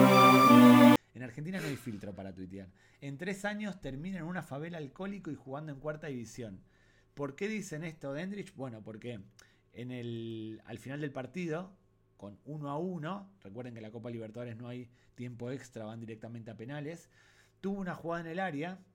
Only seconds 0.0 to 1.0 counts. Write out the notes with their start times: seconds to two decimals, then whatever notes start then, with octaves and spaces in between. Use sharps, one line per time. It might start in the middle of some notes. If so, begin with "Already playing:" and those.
Already playing: C3 G3 C4
0.09 D6
0.47 B2 B3 D4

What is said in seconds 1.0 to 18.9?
En Argentina no hay filtro para tuitear. En tres años termina en una favela alcohólico y jugando en cuarta división. ¿Por qué dicen esto de Endrich? Bueno, porque en el, al final del partido, con uno a uno, recuerden que en la Copa Libertadores no hay tiempo extra, van directamente a penales, tuvo una jugada en el área,